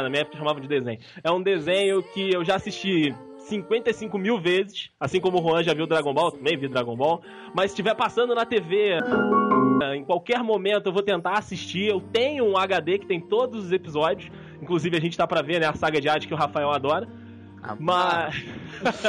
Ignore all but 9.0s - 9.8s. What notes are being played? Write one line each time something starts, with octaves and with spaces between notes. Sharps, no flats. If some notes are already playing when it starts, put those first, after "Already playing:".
Already playing: B3 F#6
G#3 F6
G#3 C#6
C3 C6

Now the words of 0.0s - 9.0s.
Na minha época chamavam de desenho. É um desenho que eu já assisti 55 mil vezes, assim como o Juan já viu Dragon Ball, também vi Dragon Ball. Mas se estiver passando na TV,